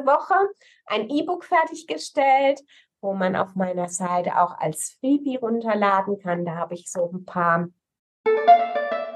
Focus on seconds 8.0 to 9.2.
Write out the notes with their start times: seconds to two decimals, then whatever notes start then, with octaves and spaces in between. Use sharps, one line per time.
8.26 A4
8.37 D5
8.47 F5
8.59 E5
8.75 D5
8.91 E5